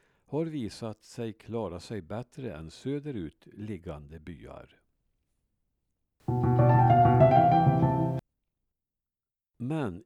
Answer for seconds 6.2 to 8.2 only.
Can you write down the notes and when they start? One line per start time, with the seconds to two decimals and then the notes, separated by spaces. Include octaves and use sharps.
6.28 B2
6.43 B2
6.59 B2 D5
6.69 A5
6.74 B2 G5
6.90 B2 F5
7.05 B2
7.20 C3 E5
7.31 G5
7.36 E3 F5
7.52 E3 G5
7.66 C3
7.82 C3 A5
7.97 E3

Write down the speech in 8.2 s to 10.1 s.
Men